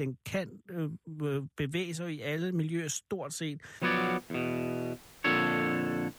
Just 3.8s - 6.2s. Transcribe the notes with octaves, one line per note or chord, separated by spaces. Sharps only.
F3 F#3 B3 F#4 C#5 D5
E2 B2
F2 A#2 D3 A4 C#5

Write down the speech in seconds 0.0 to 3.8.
Den kan øh, øh, bevæge sig i alle miljøer stort set.